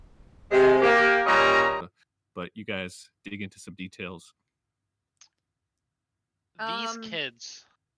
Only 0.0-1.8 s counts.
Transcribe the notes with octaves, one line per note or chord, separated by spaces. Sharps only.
C3 G#3
A#3 G4
A#2 G3 C#4 D#5 A#5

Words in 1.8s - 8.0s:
Uh, but you guys dig into some details. These Um, kids